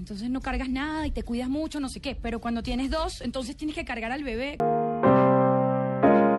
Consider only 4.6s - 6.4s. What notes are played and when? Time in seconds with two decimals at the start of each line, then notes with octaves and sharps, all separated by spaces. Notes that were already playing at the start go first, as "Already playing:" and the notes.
Already playing: D#3 A#3 F4 G#4
5.03 C3 G3 C4 G4 C5
6.03 G#3 C#4 F4 A#4 D#5